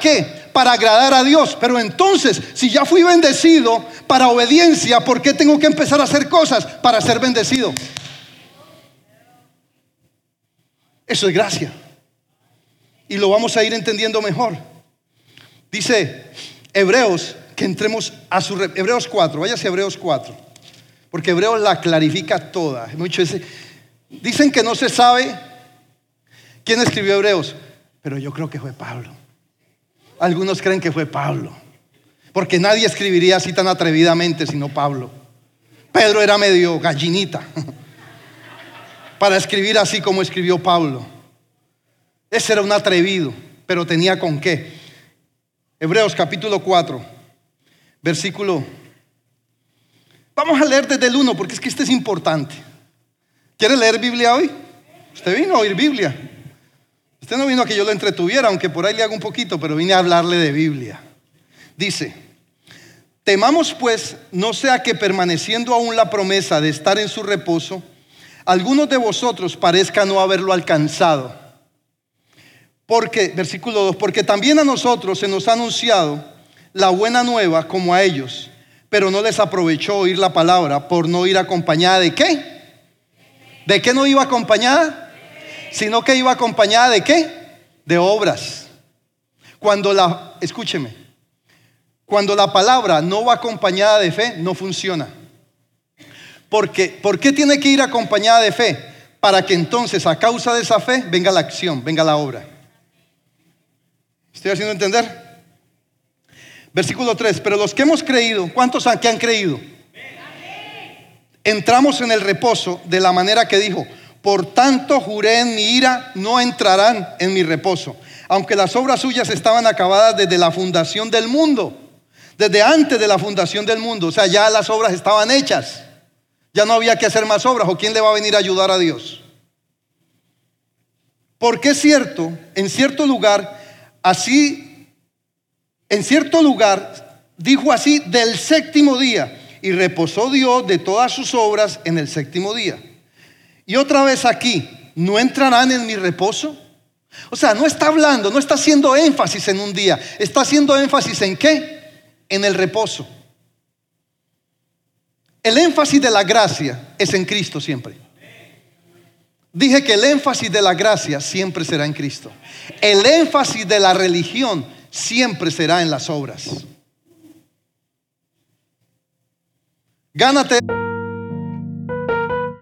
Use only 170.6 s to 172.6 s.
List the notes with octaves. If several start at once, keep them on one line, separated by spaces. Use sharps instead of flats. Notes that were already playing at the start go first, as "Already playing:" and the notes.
Already playing: G#2 F#3 A#3 E4
A#4
G#2 D#3 F#3 A#3
B4
A#4
B4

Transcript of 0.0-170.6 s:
qué? Para agradar a Dios. Pero entonces, si ya fui bendecido para obediencia, ¿por qué tengo que empezar a hacer cosas para ser bendecido? Eso es gracia y lo vamos a ir entendiendo mejor. Dice Hebreos que entremos a su Hebreos 4, váyase a Hebreos 4, porque Hebreos la clarifica toda. Mucho dicen que no se sabe quién escribió Hebreos, pero yo creo que fue Pablo. Algunos creen que fue Pablo, porque nadie escribiría así tan atrevidamente sino Pablo. Pedro era medio gallinita para escribir así como escribió Pablo. Ese era un atrevido, pero tenía con qué. Hebreos capítulo 4, versículo. Vamos a leer desde el 1 porque es que este es importante. ¿Quiere leer Biblia hoy? Usted vino a oír Biblia. Usted no vino a que yo lo entretuviera, aunque por ahí le hago un poquito, pero vine a hablarle de Biblia. Dice, temamos pues, no sea que permaneciendo aún la promesa de estar en su reposo, algunos de vosotros parezca no haberlo alcanzado. Porque, versículo 2, porque también a nosotros se nos ha anunciado la buena nueva como a ellos, pero no les aprovechó oír la palabra por no ir acompañada de qué? ¿De qué no iba acompañada? Sino que iba acompañada de qué? De obras. Cuando la, escúcheme, cuando la palabra no va acompañada de fe, no funciona. Porque, ¿Por qué tiene que ir acompañada de fe? Para que entonces a causa de esa fe venga la acción, venga la obra. ¿Estoy haciendo entender? Versículo 3, pero los que hemos creído, ¿cuántos han, que han creído? Entramos en el reposo de la manera que dijo, por tanto juré en mi ira, no entrarán en mi reposo, aunque las obras suyas estaban acabadas desde la fundación del mundo, desde antes de la fundación del mundo, o sea, ya las obras estaban hechas, ya no había que hacer más obras, o quién le va a venir a ayudar a Dios. Porque es cierto, en cierto lugar, Así en cierto lugar, dijo así, del séptimo día, y reposó Dios de todas sus obras en el séptimo día. Y otra vez aquí, ¿no entrarán en mi reposo? O sea, no está hablando, no está haciendo énfasis en un día, está haciendo énfasis en qué? En el reposo. El énfasis de la gracia es en Cristo siempre. Dije que el énfasis de la gracia siempre será en Cristo. El énfasis de la religión siempre será en las obras. Gánate